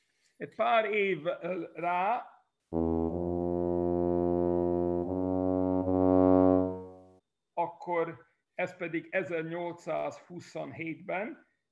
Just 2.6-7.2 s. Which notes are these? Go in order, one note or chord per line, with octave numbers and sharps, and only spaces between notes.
E2
F2
F#2
F#2